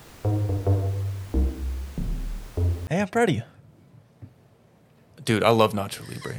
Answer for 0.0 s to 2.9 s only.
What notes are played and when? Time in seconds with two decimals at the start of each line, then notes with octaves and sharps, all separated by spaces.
0.25 G#2
0.49 G2
0.67 G2
1.34 C2
1.98 D1
2.57 F2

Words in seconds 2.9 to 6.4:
hey i'm proud of you Dude, I love Nacho Libre.